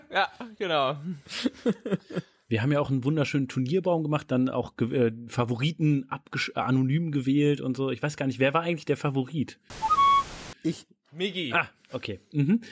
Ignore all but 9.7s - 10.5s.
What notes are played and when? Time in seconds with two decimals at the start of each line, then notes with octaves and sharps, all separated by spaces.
9.82 A5
9.89 D#6
9.97 C#6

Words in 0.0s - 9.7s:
Ja, genau. Wir haben ja auch einen wunderschönen Turnierbaum gemacht, dann auch ge- äh, Favoriten abgesch äh, anonym gewählt und so. Ich weiß gar nicht, wer war eigentlich der Favorit?